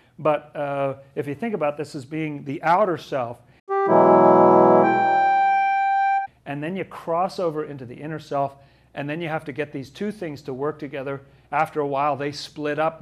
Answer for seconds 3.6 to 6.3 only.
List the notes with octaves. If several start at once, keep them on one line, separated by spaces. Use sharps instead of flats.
G4
B2 E3 F#3 G#3 E4
G5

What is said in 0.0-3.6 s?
but uh, if you think about this as being the outer self,